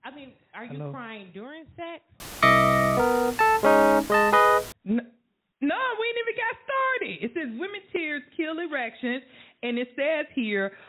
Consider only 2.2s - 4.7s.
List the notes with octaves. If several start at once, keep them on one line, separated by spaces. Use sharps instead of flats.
C2 D#5 E5 D6 A#6 C#7
B3 A#4
A4 A5
G#3 C#4 D#4
G#3 D#5 A5
G#4 B4 D#5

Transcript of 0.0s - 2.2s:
I mean, are you Hello? crying during sex?